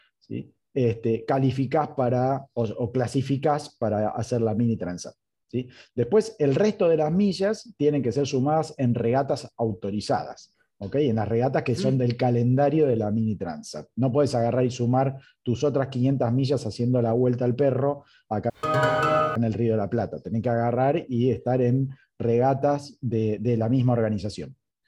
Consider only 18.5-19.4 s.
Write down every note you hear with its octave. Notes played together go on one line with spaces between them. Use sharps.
D#3 D#6
C#3
D#3 F#6
D#6
D#3 E6
D#6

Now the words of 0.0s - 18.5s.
¿sí? este, calificás para, o, o clasificás para hacer la mini transat. ¿sí? Después, el resto de las millas tienen que ser sumadas en regatas autorizadas. ¿Ok? En las regatas que son del calendario de la mini transat. No puedes agarrar y sumar tus otras 500 millas haciendo la vuelta al perro acá